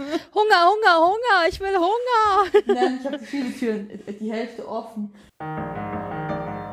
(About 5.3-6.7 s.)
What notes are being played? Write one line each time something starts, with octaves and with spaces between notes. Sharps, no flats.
D#3
A#1
G#2
A#1
D#3
A#1 D5
G#2